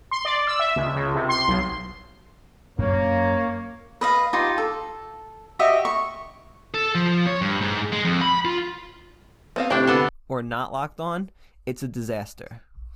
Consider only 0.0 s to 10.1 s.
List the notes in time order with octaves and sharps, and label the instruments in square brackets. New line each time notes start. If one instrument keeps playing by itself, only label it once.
[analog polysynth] C6
D5
E6
E5
C#2
C#2
C3
C6
B1
[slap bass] F#2 [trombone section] A#3 [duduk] C#5
[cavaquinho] B4 D#5 F5
D#4 F4 G4
A4
F#4 G4 D#5 E5
C#6
[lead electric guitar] A4
F3
C#5
G2
G#2
G#3
F2
B5
F4
[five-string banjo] B3 C4 F5
[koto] C3 D4 [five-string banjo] A3 E4 G5
[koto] D3 B3 A4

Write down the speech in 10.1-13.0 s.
or not locked on, it's a disaster.